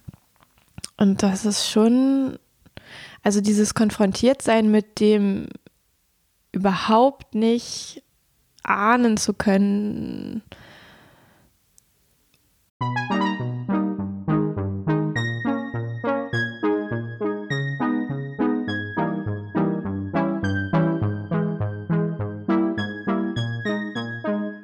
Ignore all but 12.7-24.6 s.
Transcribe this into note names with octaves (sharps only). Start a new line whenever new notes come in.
B2 B5
G#5
G3 A#3 D#4 A#5
B5
A#5
B2
G3 A#3 D#4
G2
D#3 G#3 D#4
G2
D#3 G#3 D#4
A#2 A#6
A#3 C#4
A#2
A#3 C#4
A#2 G#6
G#3 D#4
A#2
G#3 D#4
C#3 A#6
G#3 B3 D#4
C#3
G#3 B3 D#4
G#2 G#6
E3 G3 A#3 D#4
G#2
E3 G3 A#3 D#4
G2
E3 G3 C#4 E4
G2 G6
E3 G3 C#4 E4
G#2
E3 G#3
G#2
E3 G#3
G#2
G3 A#3 E4
G#2 G#6
G3 A#3 E4
A#2 G#6
G#3 D#4 A#6
A#2 G#6
G#3 D#4